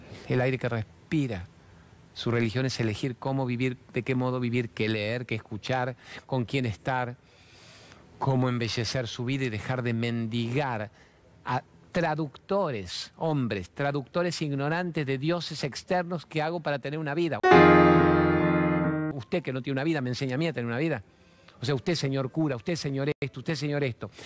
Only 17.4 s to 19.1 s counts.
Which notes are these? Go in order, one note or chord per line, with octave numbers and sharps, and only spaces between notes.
F#4
F2 D#3 F4 G#4
F2 D#3
F2 D#3
D#3